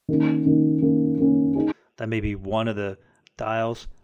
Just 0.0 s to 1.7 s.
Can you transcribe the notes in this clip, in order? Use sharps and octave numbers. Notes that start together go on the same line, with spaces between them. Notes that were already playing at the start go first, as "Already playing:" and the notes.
D#3 A#3 C#4
D#3 A#3 C#4
D#3 A#3 C#4
D#3 A#3 C#4
D#4 G#4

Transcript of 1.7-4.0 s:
That may be one of the dials,